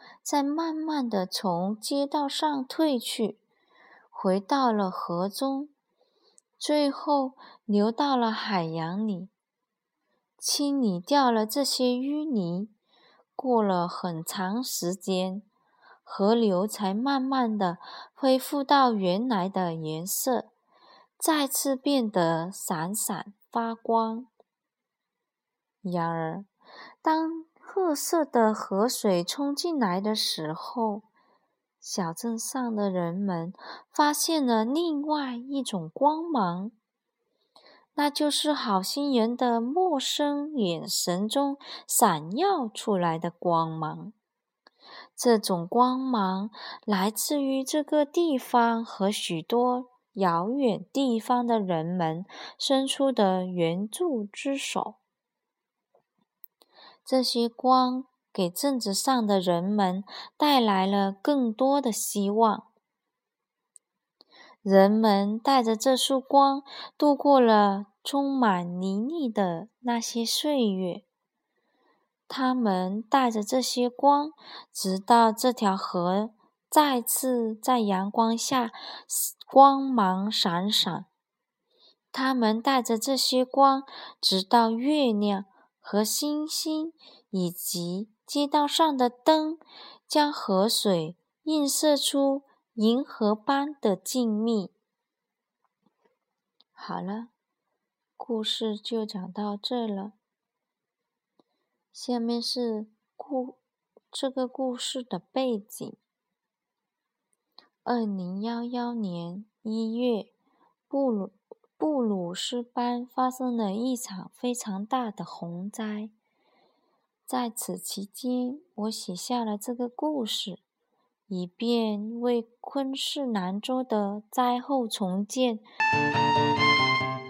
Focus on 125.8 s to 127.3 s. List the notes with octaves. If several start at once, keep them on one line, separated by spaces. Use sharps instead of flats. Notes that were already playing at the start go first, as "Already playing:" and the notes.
Already playing: A5
A#2 D3
A#2 D3 A#5
A#2 D3
A#2 D3 C6
C3
C3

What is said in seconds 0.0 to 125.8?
再慢慢的从街道上退去，回到了河中，最后流到了海洋里，清理掉了这些淤泥。过了很长时间，河流才慢慢的恢复到原来的颜色，再次变得闪闪发光。然而，当褐色的河水冲进来的时候，小镇上的人们发现了另外一种光芒。那就是好心人的陌生眼神中闪耀出来的光芒。这种光芒来自于这个地方和许多遥远地方的人们伸出的援助之手。这些光给镇子上的人们带来了更多的希望。人们带着这束光度过了充满泥泞的那些岁月。他们带着这些光，直到这条河再次在阳光下光芒闪闪。他们带着这些光，直到月亮和星星以及街道上的灯，将河水映射出。银河般的静谧。好了，故事就讲到这了。下面是故这个故事的背景：二零幺幺年一月，布鲁布鲁斯班发生了一场非常大的洪灾。在此期间，我写下了这个故事。以便为昆士兰州的灾后重建